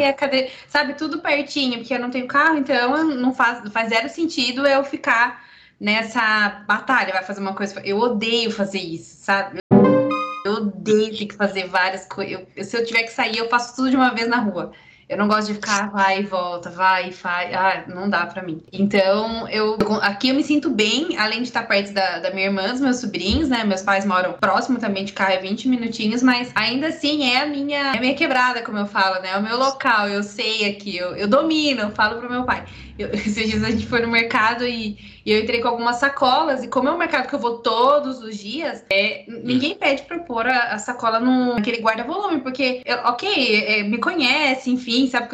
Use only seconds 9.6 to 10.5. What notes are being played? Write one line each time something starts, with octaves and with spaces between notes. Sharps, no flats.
B2 D#3 G3 G#3 B3
D4 C5
C6 D#6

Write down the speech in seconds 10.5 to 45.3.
Eu odeio ter que fazer várias coisas. Se eu tiver que sair, eu faço tudo de uma vez na rua. Eu não gosto de ficar vai e volta, vai e faz. Ah, não dá pra mim. Então, eu aqui eu me sinto bem, além de estar perto da, da minha irmã, dos meus sobrinhos, né? Meus pais moram próximo também de carro, é 20 minutinhos, mas ainda assim é a minha, é a minha quebrada, como eu falo, né? É o meu local, eu sei aqui, eu, eu domino, eu falo pro meu pai. Eu, esses dias a gente foi no mercado e, e, eu entrei com algumas sacolas, e como é um mercado que eu vou todos os dias, é, ninguém pede pra pôr a, a sacola naquele guarda-volume, porque, eu, ok, é, me conhece, enfim, sabe que